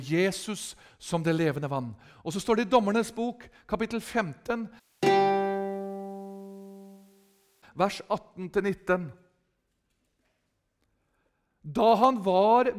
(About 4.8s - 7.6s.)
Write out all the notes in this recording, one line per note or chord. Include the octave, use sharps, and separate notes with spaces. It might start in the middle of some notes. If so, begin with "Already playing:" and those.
G3 G4